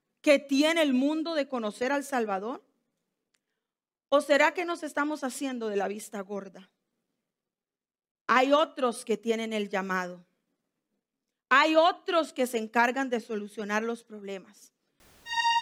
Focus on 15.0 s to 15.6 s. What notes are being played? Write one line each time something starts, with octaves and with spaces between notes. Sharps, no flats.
A#5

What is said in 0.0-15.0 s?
que tiene el mundo de conocer al Salvador? ¿O será que nos estamos haciendo de la vista gorda? Hay otros que tienen el llamado. Hay otros que se encargan de solucionar los problemas.